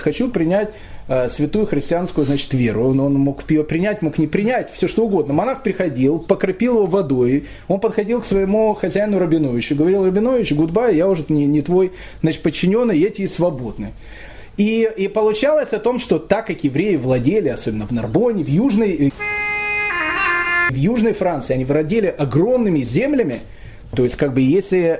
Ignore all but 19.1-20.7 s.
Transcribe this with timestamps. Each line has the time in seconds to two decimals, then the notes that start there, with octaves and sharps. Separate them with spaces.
19.20 G#4
19.91 F4
20.00 D#4
20.09 F4
20.17 G4
20.26 F4
20.44 F4